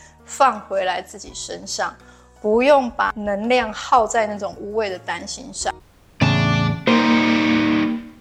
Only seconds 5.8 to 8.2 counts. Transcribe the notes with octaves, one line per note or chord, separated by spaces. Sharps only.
E2 A2 C#3 D5 A5
G3 A#3 D#4 C5